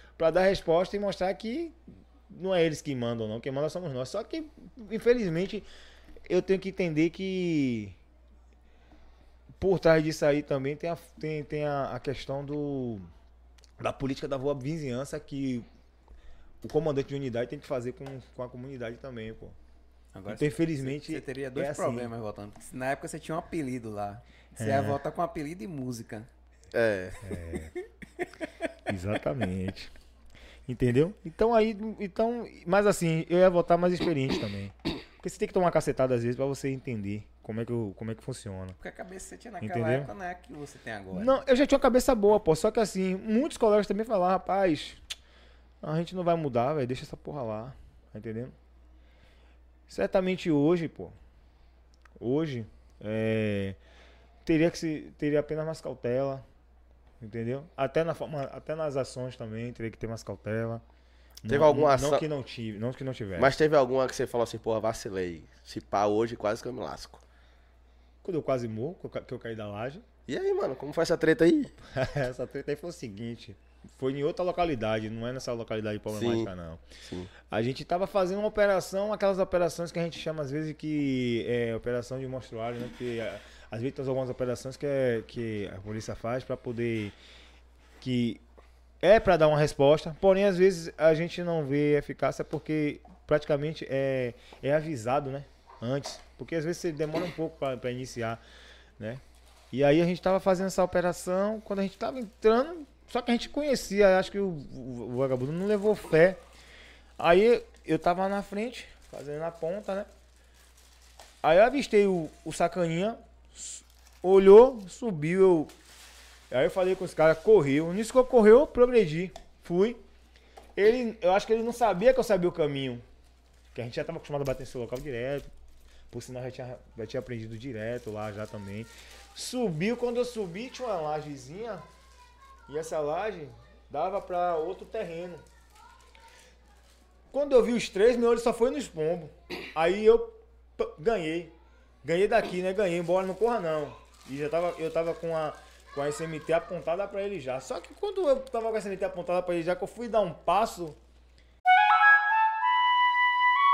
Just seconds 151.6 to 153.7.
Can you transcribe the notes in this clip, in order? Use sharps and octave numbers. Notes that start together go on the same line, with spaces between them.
F#5
G#5
E6
G#6
A5
B5
C#6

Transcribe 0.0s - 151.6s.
Pra dar resposta e mostrar que não é eles que mandam, não. Quem manda somos nós. Só que, infelizmente, eu tenho que entender que. Por trás disso aí também tem a, tem, tem a, a questão do. Da política da boa vizinhança que o comandante de unidade tem que fazer com, com a comunidade também, pô. Agora, Então, infelizmente, Você teria dois é assim. problemas voltando. Porque na época você tinha um apelido lá. Você É. ia voltar com apelido e música. É. Exatamente. Entendeu? Então aí, então, mas assim, eu ia voltar mais experiente também. Porque você tem que tomar cacetada às vezes pra você entender como é que, eu- como é que funciona. Porque a cabeça que você tinha naquela Entendeu? época não é a que você tem agora. Não, eu já tinha uma cabeça boa, pô. Só que assim, muitos colegas também falaram, rapaz, a gente não vai mudar, velho. Deixa essa porra lá. Tá entendendo? Certamente hoje, pô. Hoje, é, teria que se. Teria apenas mais cautela. Entendeu? Até, na forma, até nas ações também, teria que ter mais cautela. Teve Não- alguma ação- Não que não tive, não que não tivesse. Mas teve alguma que você falou assim, porra, vacilei. Se pá hoje, quase que eu me lasco. Quando eu quase morro, que eu ca- que eu caí da laje. E aí, mano, como foi essa treta aí? Essa treta aí foi o seguinte. Foi em outra localidade, não é nessa localidade problemática, não. Sim. A gente tava fazendo uma operação, aquelas operações que a gente chama às vezes que é operação de monstruário, né? Porque é, às vezes tem algumas operações que, é, que a polícia faz para poder. que é para dar uma resposta, porém às vezes a gente não vê eficácia porque praticamente é, é avisado, né? Antes. Porque às vezes demora um pouco para iniciar, né? E aí a gente tava fazendo essa operação, quando a gente tava entrando, só que a gente conhecia, acho que o, o, o vagabundo não levou fé. Aí eu tava na frente, fazendo a ponta, né? Aí eu avistei o, o sacaninha, olhou, subiu, eu. Aí eu falei com os caras, correu. Nisso que eu correu, eu progredi. Fui. Ele, eu acho que ele não sabia que eu sabia o caminho. Que a gente já tava acostumado a bater nesse local direto. Por sinal, já tinha, já tinha aprendido direto lá já também. Subiu, quando eu subi, tinha uma lajezinha. E essa laje dava pra outro terreno. Quando eu vi os três, meu olho só foi nos pombos. Aí eu ganhei. Ganhei daqui, né? Ganhei, embora não corra não. E já tava, eu tava com a, com a SMT apontada pra ele já. Só que quando eu tava com a SMT apontada pra ele já, que eu fui dar um passo,